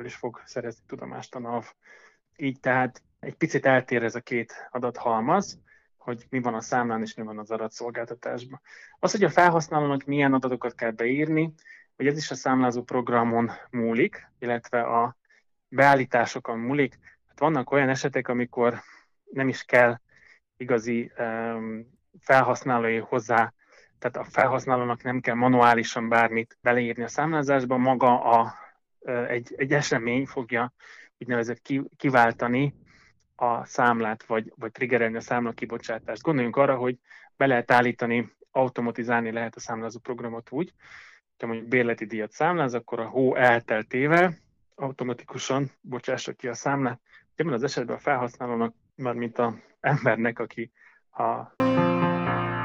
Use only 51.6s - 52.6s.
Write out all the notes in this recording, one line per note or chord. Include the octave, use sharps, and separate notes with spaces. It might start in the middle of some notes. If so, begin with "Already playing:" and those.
Already playing: A#1 C4
F3
F3
A#1